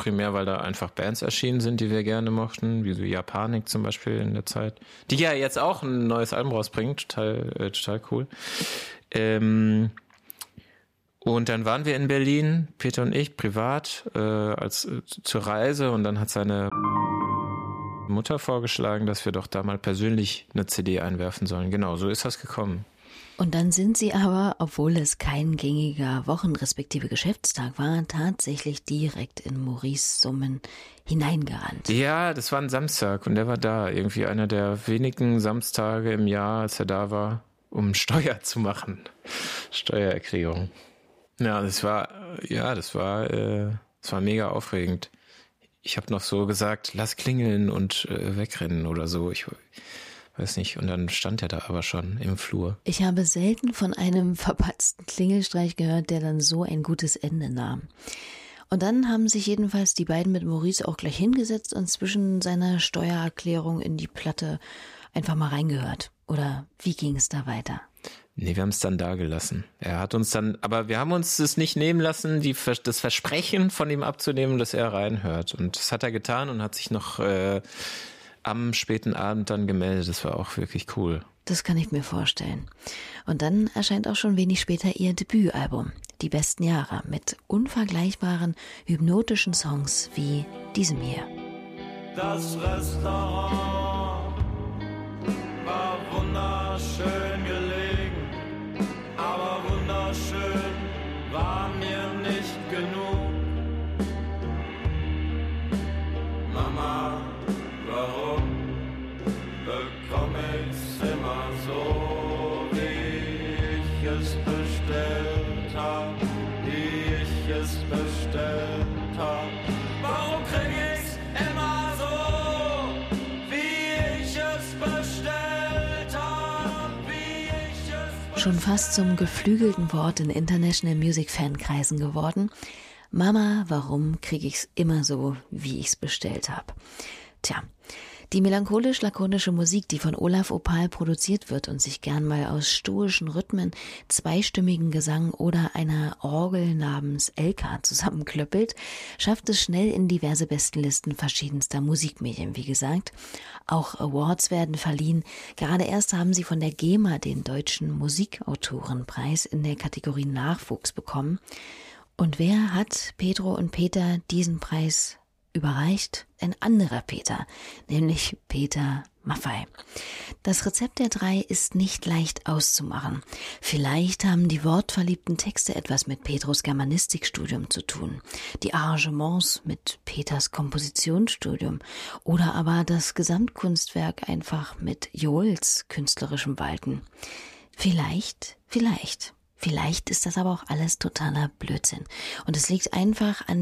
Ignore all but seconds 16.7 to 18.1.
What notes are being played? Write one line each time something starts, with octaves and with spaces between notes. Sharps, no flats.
G#1 D6
G#1 C6
A#5
G2
D3 C6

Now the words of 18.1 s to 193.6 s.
Mutter vorgeschlagen, dass wir doch da mal persönlich eine CD einwerfen sollen. Genau, so ist das gekommen. Und dann sind sie aber, obwohl es kein gängiger Wochen- respektive Geschäftstag war, tatsächlich direkt in Maurice Summen hineingerannt. Ja, das war ein Samstag und er war da. Irgendwie einer der wenigen Samstage im Jahr, als er da war, um Steuer zu machen. Steuererklärung. Ja, das war, ja, das war, äh, das war mega aufregend. Ich habe noch so gesagt, lass klingeln und äh, wegrennen oder so. Ich weiß nicht. Und dann stand er da aber schon im Flur. Ich habe selten von einem verpatzten Klingelstreich gehört, der dann so ein gutes Ende nahm. Und dann haben sich jedenfalls die beiden mit Maurice auch gleich hingesetzt und zwischen seiner Steuererklärung in die Platte einfach mal reingehört. Oder wie ging es da weiter? Nee, wir haben es dann da gelassen. Er hat uns dann, aber wir haben uns es nicht nehmen lassen, die, das Versprechen von ihm abzunehmen, dass er reinhört. Und das hat er getan und hat sich noch äh, am späten Abend dann gemeldet. Das war auch wirklich cool. Das kann ich mir vorstellen. Und dann erscheint auch schon wenig später ihr Debütalbum, Die besten Jahre, mit unvergleichbaren, hypnotischen Songs wie diesem hier. Das Restaurant war wunderschön Schon fast zum geflügelten Wort in International Music Fankreisen geworden. Mama, warum krieg ich's immer so, wie ich's bestellt hab? Tja, die melancholisch-lakonische Musik, die von Olaf Opal produziert wird und sich gern mal aus stoischen Rhythmen, zweistimmigen Gesang oder einer Orgel namens Elka zusammenklöppelt, schafft es schnell in diverse Bestenlisten verschiedenster Musikmedien, wie gesagt. Auch Awards werden verliehen. Gerade erst haben sie von der GEMA den Deutschen Musikautorenpreis in der Kategorie Nachwuchs bekommen. Und wer hat Pedro und Peter diesen Preis überreicht? Ein anderer Peter, nämlich Peter Maffei. Das Rezept der drei ist nicht leicht auszumachen. Vielleicht haben die wortverliebten Texte etwas mit Petros Germanistikstudium zu tun, die Arrangements mit Peters Kompositionsstudium oder aber das Gesamtkunstwerk einfach mit Joels künstlerischem Walten. Vielleicht, vielleicht. Vielleicht ist das aber auch alles totaler Blödsinn. Und es liegt einfach an